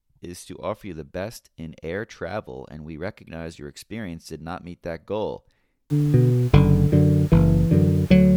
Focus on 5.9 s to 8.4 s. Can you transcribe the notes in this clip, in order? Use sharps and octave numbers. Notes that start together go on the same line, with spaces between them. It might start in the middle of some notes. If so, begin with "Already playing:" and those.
Already playing: D3
B2
F#1 D3
F#2 D3
F#1 E3
F#2 D3
D2 F#3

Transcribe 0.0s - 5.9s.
is to offer you the best in air travel, and we recognize your experience did not meet that goal.